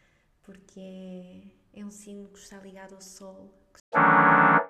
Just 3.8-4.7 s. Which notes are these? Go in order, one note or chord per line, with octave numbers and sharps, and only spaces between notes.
D#3 E3 F#3 A3 C#4 D4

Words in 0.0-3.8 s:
porque é, é um signo que está ligado ao Sol, que